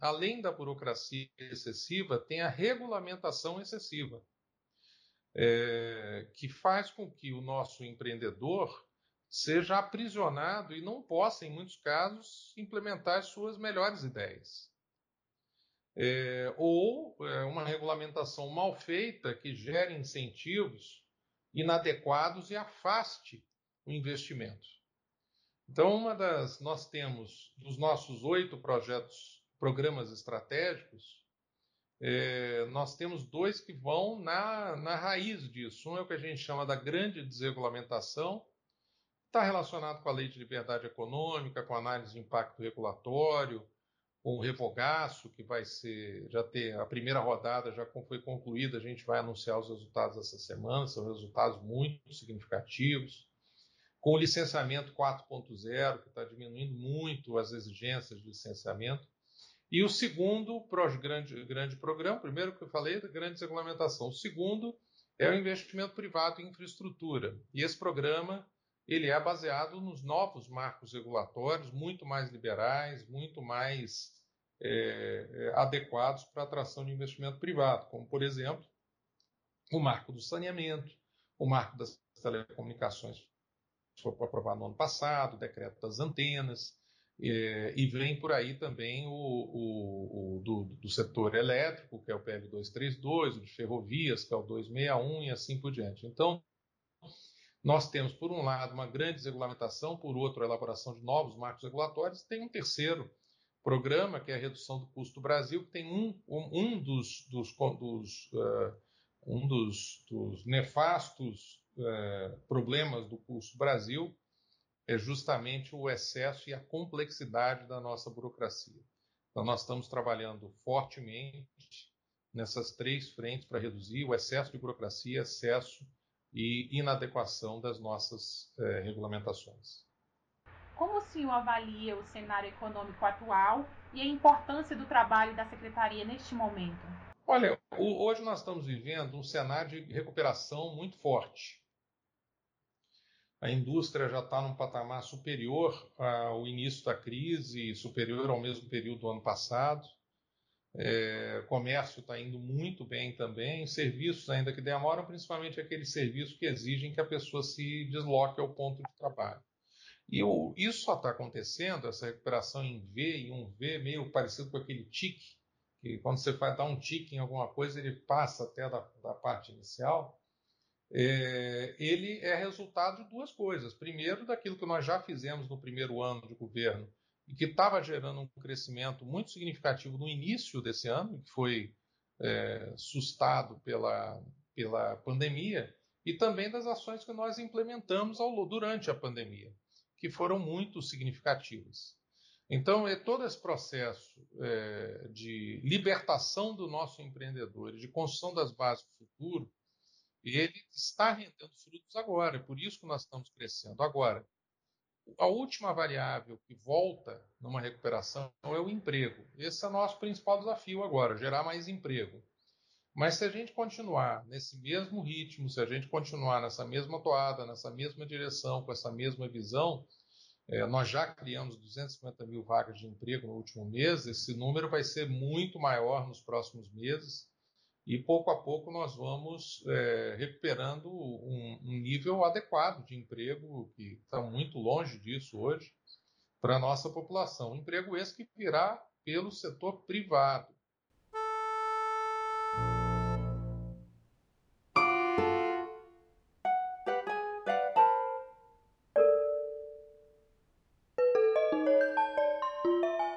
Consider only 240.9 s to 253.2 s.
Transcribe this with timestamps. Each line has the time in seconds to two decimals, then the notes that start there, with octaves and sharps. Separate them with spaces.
241.14 A4
242.54 A#1
244.76 F4 F#4 D6
245.18 A4
246.45 F#5
246.86 G4 B4 F#5
247.07 G#4 G#5
247.46 B4 D5 F5 F#5
247.76 A#4 C5 A5 B5
248.96 A4 A#4 D5
250.98 B4
251.15 A4
251.36 D#5
251.52 D#4
251.66 C#5
251.81 G6
251.97 A5
252.17 D5
252.42 C6
252.65 F4
252.83 E5
252.99 G#5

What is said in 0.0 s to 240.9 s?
Além da burocracia excessiva, tem a regulamentação excessiva é, que faz com que o nosso empreendedor seja aprisionado e não possa, em muitos casos, implementar suas melhores ideias. É, ou é, uma regulamentação mal feita que gere incentivos inadequados e afaste o investimento. Então, uma das nós temos dos nossos oito projetos, programas estratégicos, é, nós temos dois que vão na, na raiz disso. Um é o que a gente chama da grande desregulamentação, está relacionado com a lei de liberdade econômica, com análise de impacto regulatório, com o revogaço, que vai ser, já ter a primeira rodada já foi concluída, a gente vai anunciar os resultados essa semana, são resultados muito significativos. Com o licenciamento 4.0, que está diminuindo muito as exigências de licenciamento. E o segundo grande, grande programa, primeiro que eu falei, da grande regulamentação. O segundo é o investimento privado em infraestrutura. E esse programa ele é baseado nos novos marcos regulatórios, muito mais liberais, muito mais é, é adequados para a atração de investimento privado, como, por exemplo, o marco do saneamento, o marco das telecomunicações, foi aprovado no ano passado, o decreto das antenas, é, e vem por aí também o, o, o do, do, setor elétrico, que é o PL 232, o de ferrovias, que é o 261 e assim por diante. Então, nós temos, por um lado, uma grande desregulamentação, por outro, a elaboração de novos marcos regulatórios, tem um terceiro programa, que é a redução do custo do Brasil, que tem um, um, dos, dos, dos uh, um dos, dos nefastos uh, problemas do do Brasil, é justamente o excesso e a complexidade da nossa burocracia. Então, nós estamos trabalhando fortemente nessas três frentes para reduzir o excesso de burocracia, excesso e inadequação das nossas eh, regulamentações. Como o senhor avalia o cenário econômico atual e a importância do trabalho da secretaria neste momento? Olha, hoje nós estamos vivendo um cenário de recuperação muito forte a indústria já está num patamar superior ao início da crise, superior ao mesmo período do ano passado. É, comércio está indo muito bem também. Serviços ainda que demoram, principalmente aqueles serviços que exigem que a pessoa se desloque ao ponto de trabalho. E isso só está acontecendo, essa recuperação em V e um V, meio parecido com aquele tique, que quando você vai dar um tique em alguma coisa, ele passa até da, da parte inicial é, ele é resultado de duas coisas. Primeiro, daquilo que nós já fizemos no primeiro ano de governo e que estava gerando um crescimento muito significativo no início desse ano, que foi é, sustado pela, pela pandemia, e também das ações que nós implementamos ao, durante a pandemia, que foram muito significativas. Então, é todo esse processo é, de libertação do nosso empreendedor, de construção das bases do futuro, ele está rendendo frutos agora. É por isso que nós estamos crescendo agora. A última variável que volta numa recuperação é o emprego. Esse é o nosso principal desafio agora, gerar mais emprego. Mas se a gente continuar nesse mesmo ritmo, se a gente continuar nessa mesma toada, nessa mesma direção, com essa mesma visão, é, nós já criamos 250 mil vagas de emprego no último mês, esse número vai ser muito maior nos próximos meses e pouco a pouco nós vamos é, recuperando um, um, nível adequado de emprego, que está muito longe disso hoje, para a nossa população. Emprego esse que virá pelo setor privado.